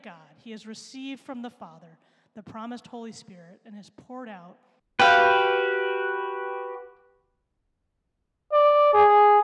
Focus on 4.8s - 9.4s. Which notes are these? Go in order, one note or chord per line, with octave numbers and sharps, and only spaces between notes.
F#4 G4 B4 F5 G5
D5
G#4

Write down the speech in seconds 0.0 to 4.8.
God, he has received from the Father the promised Holy Spirit and has poured out